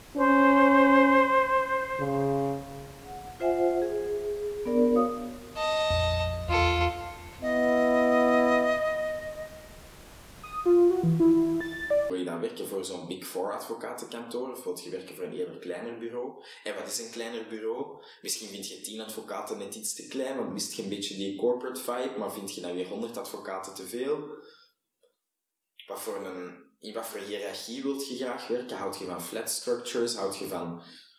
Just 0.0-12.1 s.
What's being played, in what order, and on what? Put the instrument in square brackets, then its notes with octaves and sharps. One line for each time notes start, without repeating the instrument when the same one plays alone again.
[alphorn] C#4 [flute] C5
[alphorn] C#3
[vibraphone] F#5
F4 C5 E5 F#5 G#5
G#4
B3 D4 A#4 D5
F#4 C#5 F5 D#6
[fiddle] D#5 A5
[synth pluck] A#1 F2
[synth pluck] E2 [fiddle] F4 A4
[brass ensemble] B3 E4 [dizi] D#5
[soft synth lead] D#6
F4
F#4
E3
E4
A6
D5